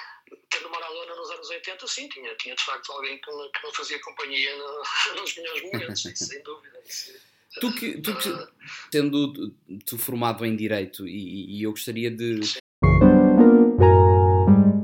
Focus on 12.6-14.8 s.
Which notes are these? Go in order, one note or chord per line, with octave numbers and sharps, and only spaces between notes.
A#1 F#2 C#3 E3 C#6 C7
F#3 G3 B3 D4 C5
A#3 B3 D4 F4 A#4
F#2 A2 F#4 A#4 G#5 A#5
G#2 G3 G#3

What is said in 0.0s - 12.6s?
tendo Maradona nos anos 80, sim, tinha, tinha de facto alguém que me, que me fazia companhia no, nos melhores momentos, sem dúvida. Tu que, tu que tendo tu formado em Direito, e, e eu gostaria de,